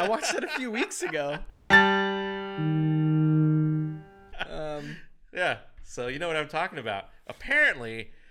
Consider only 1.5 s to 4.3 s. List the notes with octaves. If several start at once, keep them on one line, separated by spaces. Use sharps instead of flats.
G3 A5 A6
D#3